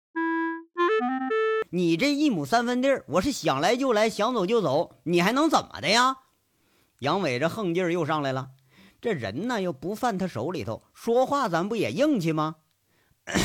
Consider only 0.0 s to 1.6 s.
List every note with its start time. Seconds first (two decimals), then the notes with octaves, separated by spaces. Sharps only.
0.16 E4
0.78 F4
0.89 A4
1.01 B3
1.09 C4
1.19 C4
1.30 A4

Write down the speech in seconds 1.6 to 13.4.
你这一亩三分地，我是想来就来，想走就走，你还能怎么的呀？杨伟这横劲儿又上来了，这人呢又不犯他手里头，说话咱不也硬气吗？